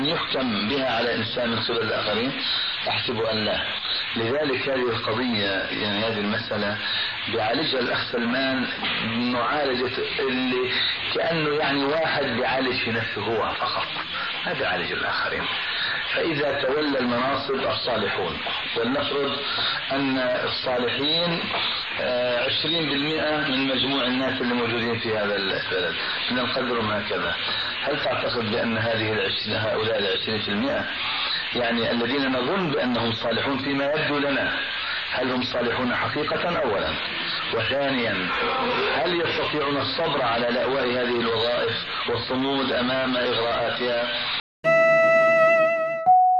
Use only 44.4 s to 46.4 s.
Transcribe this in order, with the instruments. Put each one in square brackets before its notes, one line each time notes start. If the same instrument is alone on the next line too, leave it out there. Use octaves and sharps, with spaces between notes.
[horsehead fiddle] E5
[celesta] F#5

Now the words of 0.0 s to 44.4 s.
يحكم بها على إنسان من قبل الآخرين؟ أحسب أن لا. لذلك هذه القضية يعني هذه المسألة بيعالجها الأخ سلمان معالجة اللي كأنه يعني واحد بيعالج في نفسه هو فقط. ما بيعالج الآخرين. فإذا تولى المناصب الصالحون. ولنفرض أن الصالحين آه، عشرين بالمئة من مجموع الناس اللي موجودين في هذا البلد. نقدرهم هكذا هل تعتقد بأن هذه العشرين هؤلاء العشرين في المئة يعني الذين نظن بأنهم صالحون فيما يبدو لنا هل هم صالحون حقيقة أولا؟ وثانيا هل يستطيعون الصبر على لأواء هذه الوظائف والصمود أمام إغراءاتها؟